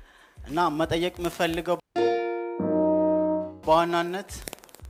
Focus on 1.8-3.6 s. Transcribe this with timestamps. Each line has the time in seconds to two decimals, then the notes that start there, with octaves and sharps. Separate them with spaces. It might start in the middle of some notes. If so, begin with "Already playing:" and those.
1.96 F4 A#4
2.59 F#2 D#4